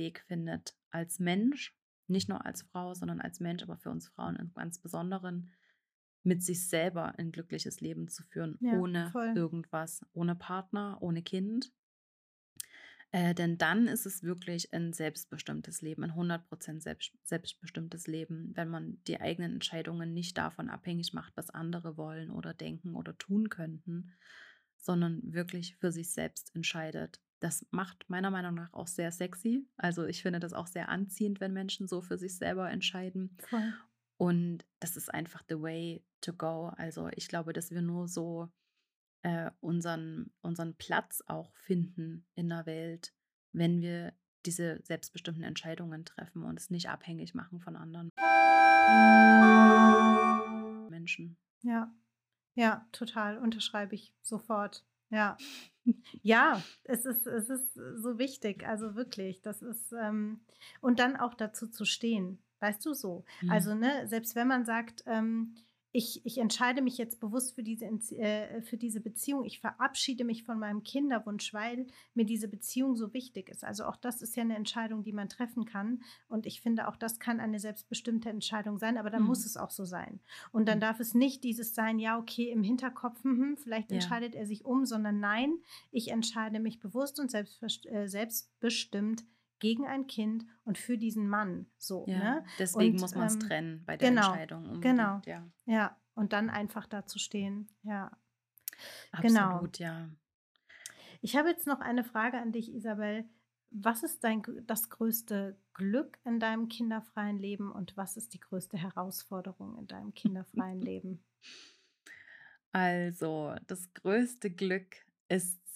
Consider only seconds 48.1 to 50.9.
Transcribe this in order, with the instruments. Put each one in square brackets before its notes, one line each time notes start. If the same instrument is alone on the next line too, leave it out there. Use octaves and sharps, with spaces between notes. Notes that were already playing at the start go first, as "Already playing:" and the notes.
[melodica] E4 [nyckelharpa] G5
[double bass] A3
[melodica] F#4 D6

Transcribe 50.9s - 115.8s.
Menschen. Ja, ja, total. Unterschreibe ich sofort. Ja. Ja, es ist, es ist so wichtig, also wirklich, das ist, ähm, und dann auch dazu zu stehen, weißt du so. Mhm. Also, ne, selbst wenn man sagt, ähm, ich, ich entscheide mich jetzt bewusst für diese, äh, für diese Beziehung. Ich verabschiede mich von meinem Kinderwunsch, weil mir diese Beziehung so wichtig ist. Also auch das ist ja eine Entscheidung, die man treffen kann. Und ich finde, auch das kann eine selbstbestimmte Entscheidung sein, aber dann mhm. muss es auch so sein. Und dann mhm. darf es nicht dieses sein, ja, okay, im Hinterkopf, hm, vielleicht ja. entscheidet er sich um, sondern nein, ich entscheide mich bewusst und äh, selbstbestimmt gegen ein Kind und für diesen Mann. So, ja, ne? Deswegen und, muss man es ähm, trennen bei der genau, Entscheidung. Unbedingt, genau. Ja. ja, und dann einfach dazu stehen. Ja. Absolut, genau. ja. Ich habe jetzt noch eine Frage an dich, Isabel. Was ist dein das größte Glück in deinem kinderfreien Leben und was ist die größte Herausforderung in deinem kinderfreien Leben? Also, das größte Glück ist